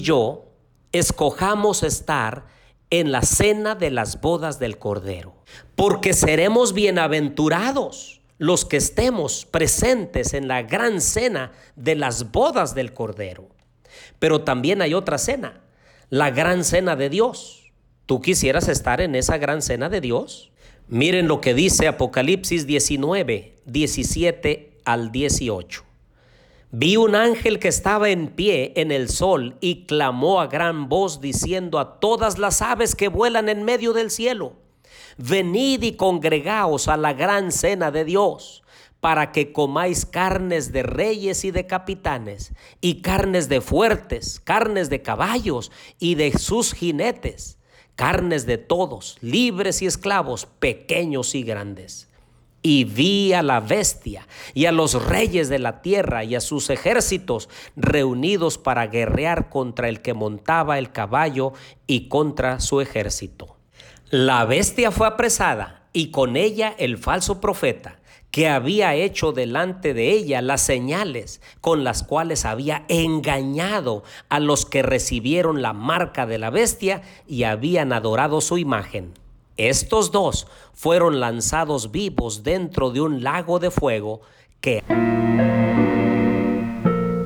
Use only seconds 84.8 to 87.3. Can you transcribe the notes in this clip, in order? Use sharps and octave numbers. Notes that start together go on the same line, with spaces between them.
A#2 G3 E4 F4
C5 C#5 E5
D4 F#4 B4
F3 A4 A#4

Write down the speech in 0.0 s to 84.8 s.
yo escojamos estar en la cena de las bodas del Cordero, porque seremos bienaventurados los que estemos presentes en la gran cena de las bodas del Cordero. Pero también hay otra cena, la gran cena de Dios. ¿Tú quisieras estar en esa gran cena de Dios? Miren lo que dice Apocalipsis 19, 17 al 18. Vi un ángel que estaba en pie en el sol y clamó a gran voz diciendo a todas las aves que vuelan en medio del cielo, venid y congregaos a la gran cena de Dios, para que comáis carnes de reyes y de capitanes, y carnes de fuertes, carnes de caballos y de sus jinetes, carnes de todos, libres y esclavos, pequeños y grandes y vi a la bestia y a los reyes de la tierra y a sus ejércitos reunidos para guerrear contra el que montaba el caballo y contra su ejército. La bestia fue apresada y con ella el falso profeta que había hecho delante de ella las señales con las cuales había engañado a los que recibieron la marca de la bestia y habían adorado su imagen. Estos dos fueron lanzados vivos dentro de un lago de fuego que